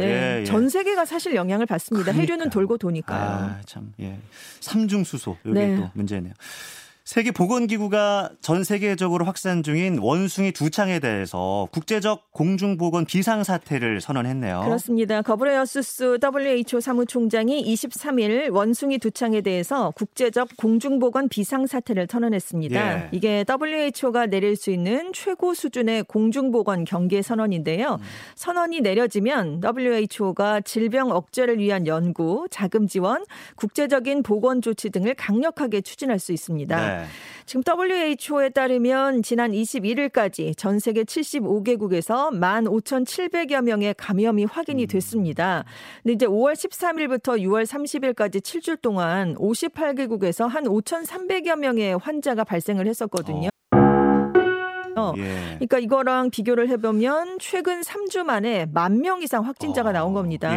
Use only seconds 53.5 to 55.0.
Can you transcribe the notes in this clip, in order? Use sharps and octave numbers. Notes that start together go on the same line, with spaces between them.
C#2
F#4